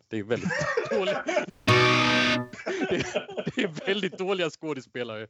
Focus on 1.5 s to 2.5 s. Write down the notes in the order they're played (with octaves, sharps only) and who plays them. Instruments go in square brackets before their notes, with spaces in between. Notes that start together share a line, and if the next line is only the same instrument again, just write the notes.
[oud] B2 [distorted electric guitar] D#4 D5